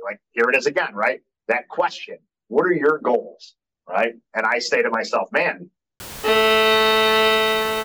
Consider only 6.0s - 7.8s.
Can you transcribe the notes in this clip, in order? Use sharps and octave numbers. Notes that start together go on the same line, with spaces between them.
A3